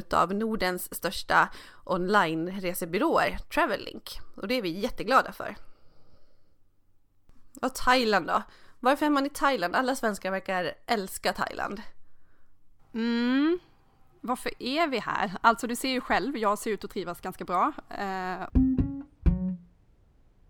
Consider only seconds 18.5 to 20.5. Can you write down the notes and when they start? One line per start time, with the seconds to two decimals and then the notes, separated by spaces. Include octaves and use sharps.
18.55 C4
18.78 C#4
19.26 F#3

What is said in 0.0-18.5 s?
utav Nordens största online-resebyråer, Travellink. Och det är vi jätteglada för. Och Thailand då? Varför är man i Thailand? Alla svenskar verkar älska Thailand. Mm. Varför är vi här? Alltså du ser ju själv, jag ser ut att trivas ganska bra. Eh,